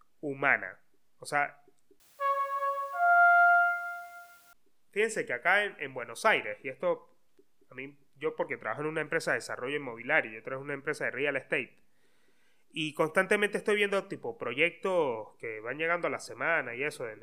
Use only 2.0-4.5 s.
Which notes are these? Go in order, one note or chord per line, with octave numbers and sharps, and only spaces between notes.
C#5
C#5
F5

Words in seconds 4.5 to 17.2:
fíjense que acá en, en Buenos Aires, y esto a mí yo porque trabajo en una empresa de desarrollo inmobiliario y otra es una empresa de real estate. Y constantemente estoy viendo tipo proyectos que van llegando a la semana y eso en